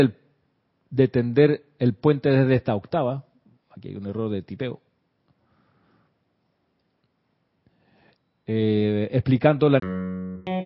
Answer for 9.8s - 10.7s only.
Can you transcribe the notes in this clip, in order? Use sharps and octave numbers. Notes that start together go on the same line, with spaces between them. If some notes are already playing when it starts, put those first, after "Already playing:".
F#2
F#3